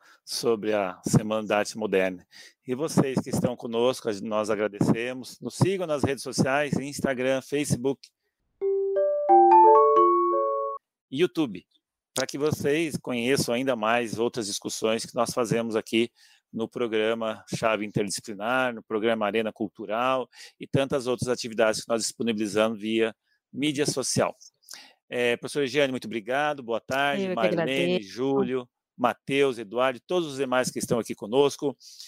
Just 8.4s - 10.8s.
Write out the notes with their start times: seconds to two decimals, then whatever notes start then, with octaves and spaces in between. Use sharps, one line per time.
8.61 G4
8.96 D5
9.29 F4 G5
9.51 A5
9.64 A4 D5
9.75 C#6
9.96 F4 C#6
10.31 A4 C#5